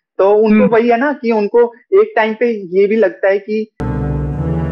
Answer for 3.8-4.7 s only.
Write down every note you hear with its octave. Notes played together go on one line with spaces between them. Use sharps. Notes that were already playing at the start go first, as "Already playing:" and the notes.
Already playing: C2 B2 D3
D#2 C#3 E3